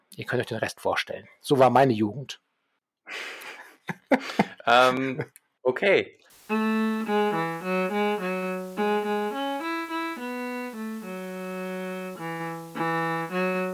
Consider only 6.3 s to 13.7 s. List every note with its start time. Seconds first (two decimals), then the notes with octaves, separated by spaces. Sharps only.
6.49 A3
7.07 G#3
7.35 E3
7.64 F#3
7.92 G#3
8.21 F#3
8.77 G#3
9.06 G#3
9.34 C#4
9.63 E4
9.91 E4
10.19 B3
10.76 A3
11.05 F#3
12.18 E3
12.75 E3
13.32 F#3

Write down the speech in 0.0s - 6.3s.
ihr könnt euch den Rest vorstellen. So war meine Jugend. ähm, okay.